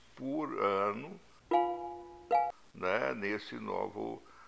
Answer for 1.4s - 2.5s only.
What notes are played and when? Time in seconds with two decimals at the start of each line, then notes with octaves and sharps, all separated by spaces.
1.51 F4 B4 F5 G#5 B5
2.31 B4 F5 G#5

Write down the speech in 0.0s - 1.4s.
por ano